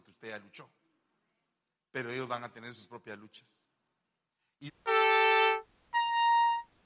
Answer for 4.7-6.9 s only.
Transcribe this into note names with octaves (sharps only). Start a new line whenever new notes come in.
G4 A4
A#5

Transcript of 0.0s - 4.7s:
que usted ya luchó. Pero ellos van a tener sus propias luchas. Y